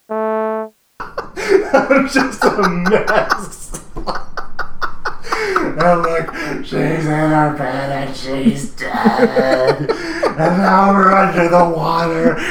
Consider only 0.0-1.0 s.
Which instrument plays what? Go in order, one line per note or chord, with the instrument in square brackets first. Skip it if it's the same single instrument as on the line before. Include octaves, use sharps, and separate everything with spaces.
[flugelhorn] A3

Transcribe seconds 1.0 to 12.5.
I'm just a mess. And look, she's in her bed and she's dead. And now we're under the water.